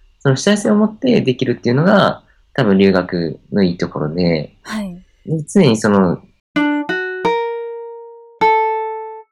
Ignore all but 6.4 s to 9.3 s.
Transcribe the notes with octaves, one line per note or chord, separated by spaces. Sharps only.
D4
F#4
A#4
A4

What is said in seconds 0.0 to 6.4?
その主体性を持ってできるっていうのが、多分留学のいいところで、はい。で常にその